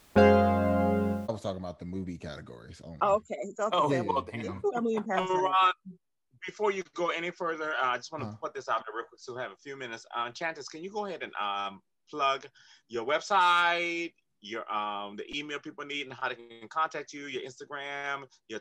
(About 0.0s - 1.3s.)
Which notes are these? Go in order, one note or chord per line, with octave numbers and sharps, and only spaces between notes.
F#2 G#3 C#4 C5 F5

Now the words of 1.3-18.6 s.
was talking about the movie categories only. Oh, okay. So, Oh, okay. well, damn. put Emily in Paris. So, Ron, before you go any further, uh, I just want to Uh-huh. put this out there real quick so we have a few minutes. Uh, Chantis, can you go ahead and um, plug your website, your um, the email people need, and how they can contact you, your Instagram, your